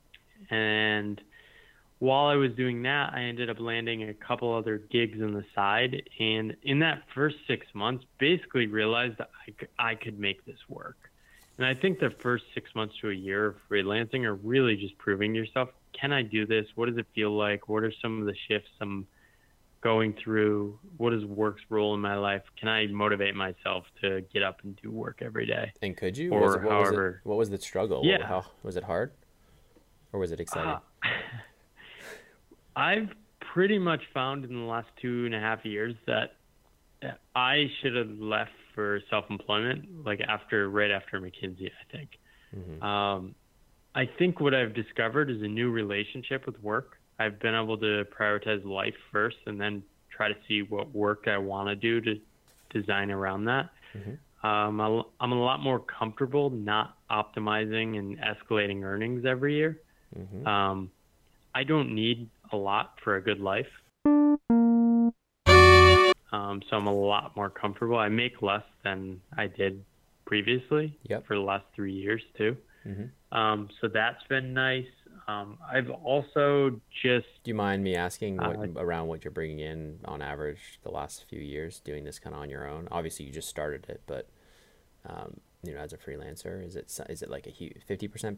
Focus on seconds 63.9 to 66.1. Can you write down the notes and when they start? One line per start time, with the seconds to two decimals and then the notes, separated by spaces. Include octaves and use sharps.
64.05 D4
64.50 A#3
65.47 F2 F#4 D5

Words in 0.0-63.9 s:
And while I was doing that, I ended up landing a couple other gigs on the side. And in that first six months, basically realized that I could, I could make this work. And I think the first six months to a year of freelancing are really just proving yourself can I do this? What does it feel like? What are some of the shifts I'm going through? What is work's role in my life? Can I motivate myself to get up and do work every day? And could you? Or was it, what was however- it, what was the struggle? Yeah. How, was it hard? Or was it exciting? Uh, I've pretty much found in the last two and a half years that I should have left for self-employment, like after right after McKinsey. I think. Mhm. Um, I think what I've discovered is a new relationship with work. I've been able to prioritize life first, and then try to see what work I want to do to design around that. Mhm. Um, I'm a lot more comfortable not optimizing and escalating earnings every year. Mhm. Um, I don't need a lot for a good life,